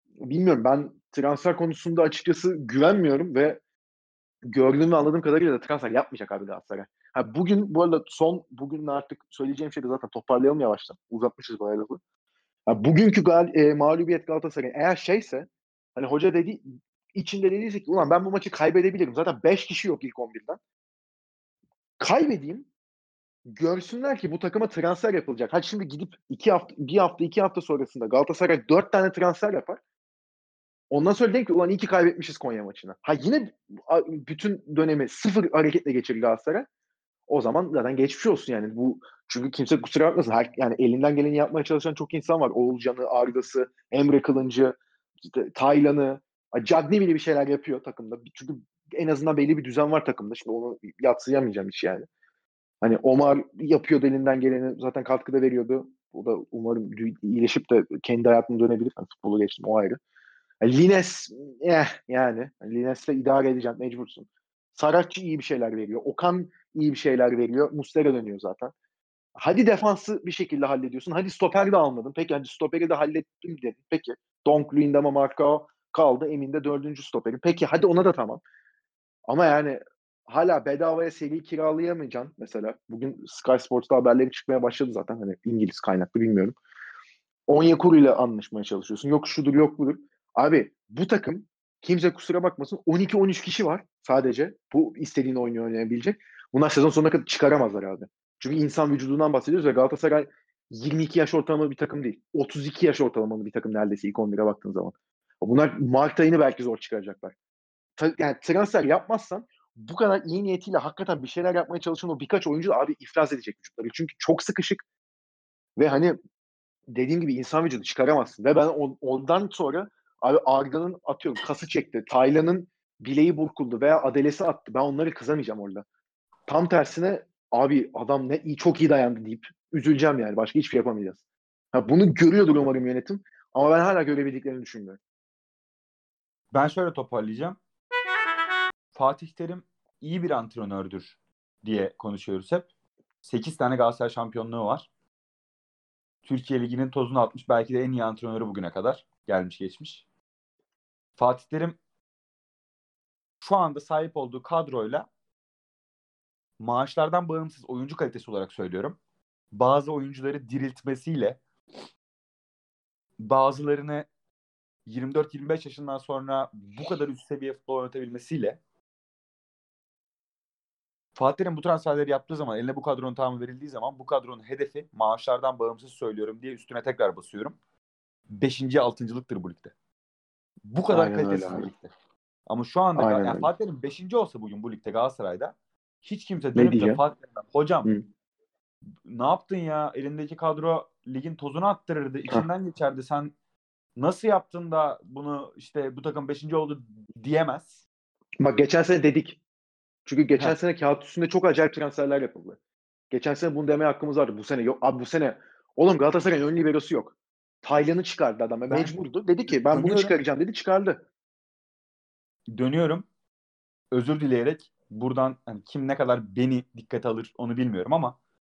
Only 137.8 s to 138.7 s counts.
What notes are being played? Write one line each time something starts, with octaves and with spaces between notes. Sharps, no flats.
B4
F#4
A4
E4
E4
F#4